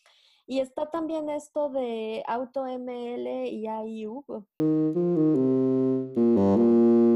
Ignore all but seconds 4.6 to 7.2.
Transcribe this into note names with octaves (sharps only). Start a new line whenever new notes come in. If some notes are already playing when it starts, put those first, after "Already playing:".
Already playing: D#3
F3
D#3
C3
A#2
G2
A#2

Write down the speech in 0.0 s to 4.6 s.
Y está también esto de AutoML y AIU,